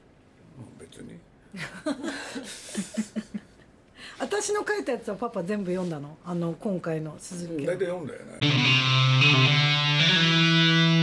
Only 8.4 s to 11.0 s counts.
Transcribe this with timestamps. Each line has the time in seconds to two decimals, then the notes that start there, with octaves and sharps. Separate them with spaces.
8.42 D3
8.50 C3
8.57 B2
8.64 C3
9.21 D3
9.33 C3
9.46 D3
10.00 E3
10.09 F#3
10.16 E3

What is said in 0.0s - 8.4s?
別に。私の書いたやつはパパ全部読んだの？あの今回の鈴木大体読んだよね。